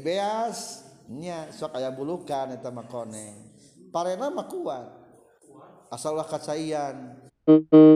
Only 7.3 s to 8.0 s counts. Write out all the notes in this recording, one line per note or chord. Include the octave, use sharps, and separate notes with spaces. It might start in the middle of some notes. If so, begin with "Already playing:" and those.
D#3
D#3